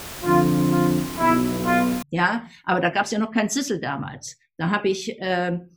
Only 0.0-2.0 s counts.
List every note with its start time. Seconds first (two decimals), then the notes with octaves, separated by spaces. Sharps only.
0.24 F2 D3 F3 F4
0.72 F4
1.18 B1 B2 E4
1.65 F4